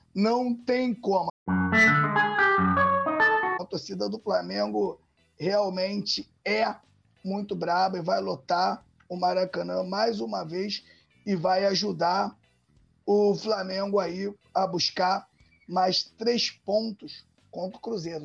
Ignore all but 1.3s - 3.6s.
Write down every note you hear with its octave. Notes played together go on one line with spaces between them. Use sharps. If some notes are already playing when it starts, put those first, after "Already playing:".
F#2
A3
D3
G#3
G#4
G4
F#2
C#5
D#4
A4
F#4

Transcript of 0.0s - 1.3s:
Não tem como.